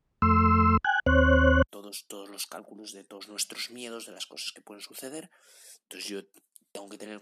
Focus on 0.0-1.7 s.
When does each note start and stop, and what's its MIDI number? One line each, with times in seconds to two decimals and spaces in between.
0.22 0.77 41
0.22 0.77 57
0.22 0.77 84
0.22 0.77 88
0.84 1.00 79
0.84 1.00 80
0.84 1.00 90
1.06 1.62 39
1.06 1.62 60
1.06 1.62 72
1.06 1.62 73
1.06 1.62 90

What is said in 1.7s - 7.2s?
todos, todos los cálculos de todos nuestros miedos, de las cosas que pueden suceder. Entonces yo tengo que tener